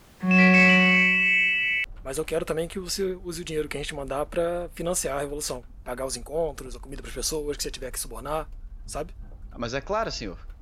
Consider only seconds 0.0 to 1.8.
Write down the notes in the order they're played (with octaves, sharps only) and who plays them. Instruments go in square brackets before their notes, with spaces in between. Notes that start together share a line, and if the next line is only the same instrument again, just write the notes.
[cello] F#3
[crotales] E7
B6 D7
C#7 E7
D7 F#7